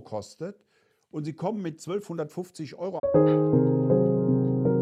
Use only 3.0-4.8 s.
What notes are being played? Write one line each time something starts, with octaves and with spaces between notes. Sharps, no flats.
C#5
D#3 G#4 C5
C3 A#4
F#3 G#4 C5
C3
F#3 A#4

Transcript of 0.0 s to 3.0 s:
kostet und Sie kommen mit 1250 Euro